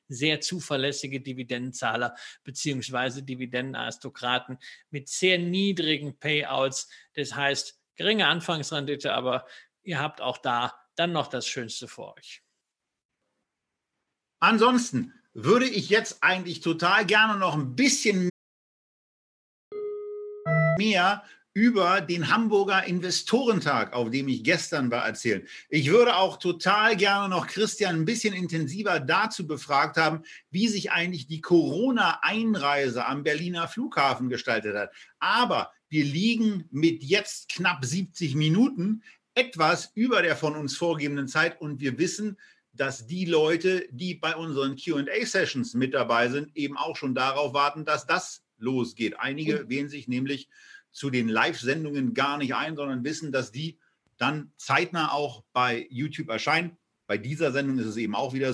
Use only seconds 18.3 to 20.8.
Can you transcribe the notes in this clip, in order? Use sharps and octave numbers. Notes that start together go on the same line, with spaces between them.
G#4
D#3 E5